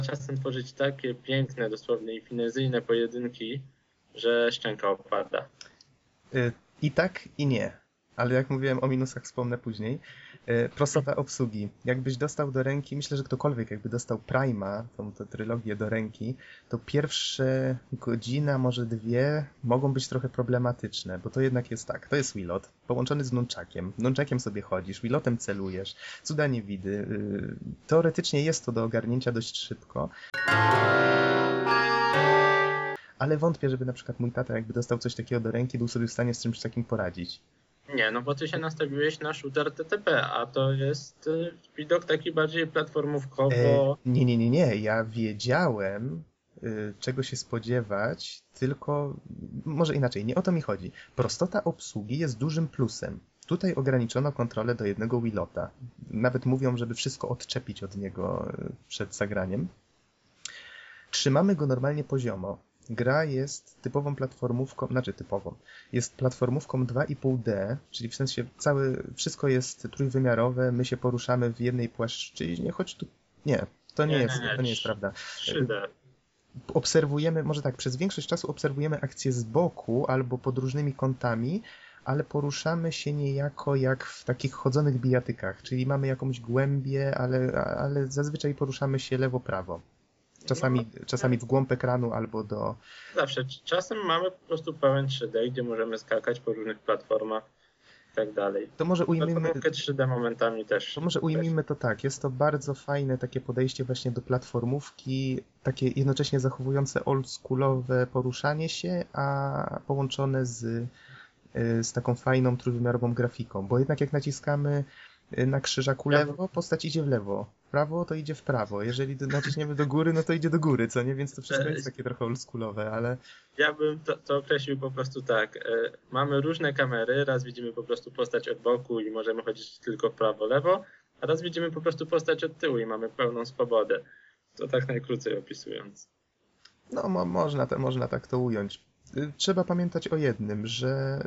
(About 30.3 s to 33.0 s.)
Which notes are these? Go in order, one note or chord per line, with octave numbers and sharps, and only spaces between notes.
C#5 F#6 A#6
A2 F3 C#4 F5 C6 C#6 G#6
C3 E3 F#3 G3 F4
A#3 G#5 A#5 D6 G#6
D3 G4 C#5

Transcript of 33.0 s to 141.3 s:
ale wątpię, żeby na przykład mój tata jakby dostał coś takiego do ręki, był sobie w stanie z czymś takim poradzić. Nie, no bo ty się nastawiłeś na shooter TTP, a to jest y, widok taki bardziej platformówkowo. E, nie, nie, nie, nie. Ja wiedziałem, y, czego się spodziewać, tylko może inaczej, nie o to mi chodzi. Prostota obsługi jest dużym plusem. Tutaj ograniczono kontrolę do jednego Wilota. Nawet mówią, żeby wszystko odczepić od niego y, przed zagraniem. Trzymamy go normalnie poziomo. Gra jest typową platformówką, znaczy typową, jest platformówką 2,5D, czyli w sensie całe, wszystko jest trójwymiarowe, my się poruszamy w jednej płaszczyźnie, choć tu, nie, to nie, Nie, jest, to nie jest prawda. 3D. Obserwujemy, może tak, przez większość czasu obserwujemy akcję z boku albo pod różnymi kątami, ale poruszamy się niejako jak w takich chodzonych bijatykach, czyli mamy jakąś głębię, ale, ale zazwyczaj poruszamy się lewo-prawo. Czasami, czasami w głąb ekranu albo do, Zawsze. Czasem mamy po prostu pełen 3D, gdzie możemy skakać po różnych platformach i tak dalej. To może ujmijmy, Platformówkę 3D momentami też. to może ujmijmy to tak. Jest to bardzo fajne takie podejście właśnie do platformówki, takie jednocześnie zachowujące oldschoolowe poruszanie się, a połączone z, y, z taką fajną trójwymiarową grafiką. Bo jednak jak naciskamy na krzyżaku lewo, postać idzie w lewo. W prawo to idzie w prawo. Jeżeli naciśniemy do góry, no to idzie do góry, co nie? Więc to wszystko jest takie trochę oldschoolowe, ale Ja bym to, to określił po prostu tak. E, mamy różne kamery, raz widzimy po prostu postać od boku i możemy chodzić tylko w prawo, lewo, a raz widzimy po prostu postać od tyłu i mamy pełną swobodę. To tak najkrócej opisując. No, mo można, można tak to ująć. Y, Trzeba pamiętać o jednym, że